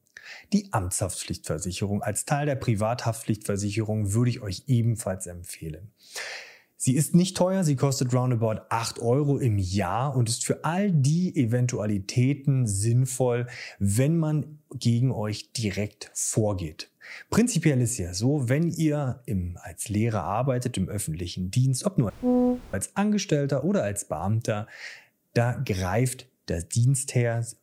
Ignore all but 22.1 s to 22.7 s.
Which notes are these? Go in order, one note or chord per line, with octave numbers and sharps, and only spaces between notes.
B3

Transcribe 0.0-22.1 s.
Die Amtshaftpflichtversicherung als Teil der Privathaftpflichtversicherung würde ich euch ebenfalls empfehlen. Sie ist nicht teuer, sie kostet roundabout 8 Euro im Jahr und ist für all die Eventualitäten sinnvoll, wenn man gegen euch direkt vorgeht. Prinzipiell ist ja so, wenn ihr im, als Lehrer arbeitet im öffentlichen Dienst, ob nur